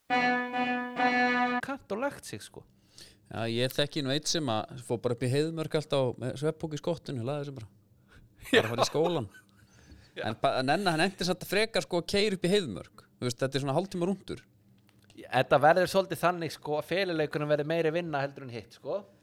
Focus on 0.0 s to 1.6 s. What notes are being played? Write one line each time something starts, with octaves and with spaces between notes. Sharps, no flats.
B3
B3
B3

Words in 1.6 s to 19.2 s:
kant og lagt sig sko. Já ég þekki nú eitt sem að fór bara upp í heiðmörk alltaf með sveppbók í skottinu, laði þessu bara. Bara fara í skólan en, ba- en enna hann endur satt að frekar sko að keira upp í heiðmörk veist, þetta er svona hálftíma rúndur þetta verður svolítið þannig sko að féluleikunum verður meiri vinna heldur en hitt sko.